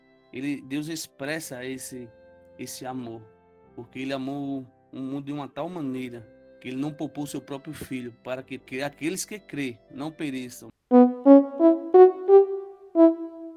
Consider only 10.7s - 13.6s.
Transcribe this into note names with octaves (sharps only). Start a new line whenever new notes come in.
B3
C#4
E4
F#4
G4
E4